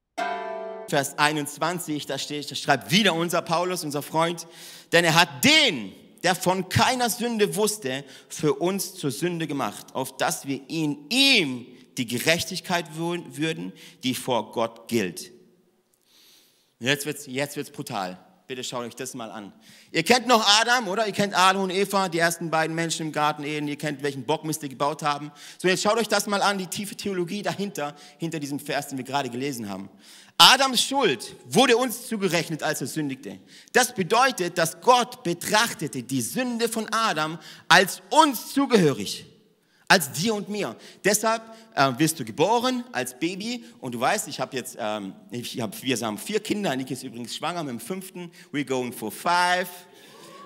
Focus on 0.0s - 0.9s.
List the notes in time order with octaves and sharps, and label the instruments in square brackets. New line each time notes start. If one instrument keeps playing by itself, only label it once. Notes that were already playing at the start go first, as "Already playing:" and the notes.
[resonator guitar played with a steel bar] G3 A3 F#4 G4 F5 F#5